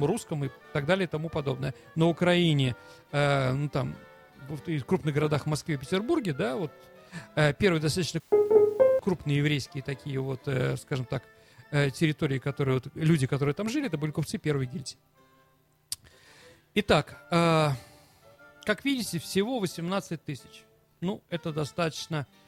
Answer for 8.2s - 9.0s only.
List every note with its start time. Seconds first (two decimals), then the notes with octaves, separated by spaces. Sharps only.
8.32 G#4
8.50 A4
8.55 G#4
8.80 C5